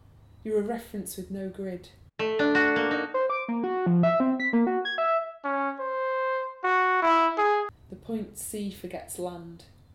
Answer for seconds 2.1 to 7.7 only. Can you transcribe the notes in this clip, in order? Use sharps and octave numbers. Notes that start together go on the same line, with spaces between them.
A3
D4
F#4
A#3
D#4
C5
D6
A#3
F#4
F3
E5
C4
B6
A#3
F#4
G#6
E5
C#4
C5
F#4
E4
G#4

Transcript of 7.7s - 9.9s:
the point sea forgets land.